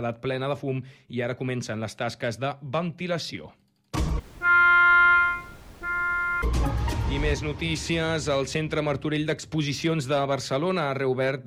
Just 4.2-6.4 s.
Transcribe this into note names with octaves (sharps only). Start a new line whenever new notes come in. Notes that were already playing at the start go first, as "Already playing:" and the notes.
F4
F4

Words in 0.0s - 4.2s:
quedat plena de fum i ara comencen les tasques de ventilació.